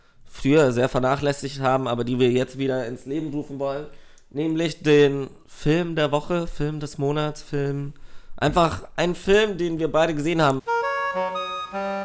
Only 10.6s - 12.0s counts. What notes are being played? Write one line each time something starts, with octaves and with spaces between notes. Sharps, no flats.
A#4
C#5
F#3
D#6
G3